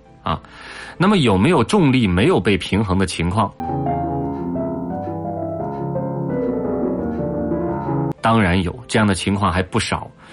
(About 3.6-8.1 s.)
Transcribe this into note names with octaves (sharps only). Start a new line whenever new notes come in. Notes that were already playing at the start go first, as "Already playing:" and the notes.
Already playing: E2 G5
C#3 E3
E2 F5
C#3 E3
C#2
C3 F3
C#2 E5
C3 F3
G2 F#5
E3
G2 F5
E5
E3
E5
C#2 F5
C#3 F3
C#2 C5
C#3 F3
C2 B4
A#4
B2 F#3
A4
C2 G#4
F#4
B2 F#3 E4
D#2
D3 F3
D#2 D4
D3 F3 E4
F4
C#2
C#3 E3